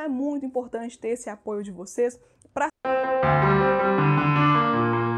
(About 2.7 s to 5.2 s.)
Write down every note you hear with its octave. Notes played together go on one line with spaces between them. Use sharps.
C4
C4
D2
G3
C4
G3
D3
D3
D4
A#3
A#2
A#3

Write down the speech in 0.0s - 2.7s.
é muito importante ter esse apoio de vocês para